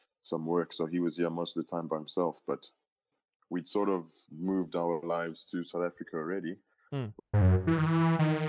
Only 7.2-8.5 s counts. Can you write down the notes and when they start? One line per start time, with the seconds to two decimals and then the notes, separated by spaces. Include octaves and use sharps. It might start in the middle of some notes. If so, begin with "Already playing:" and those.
7.33 G#2
7.41 F#2
7.67 E3
7.77 D#3
7.86 E3
8.19 D#3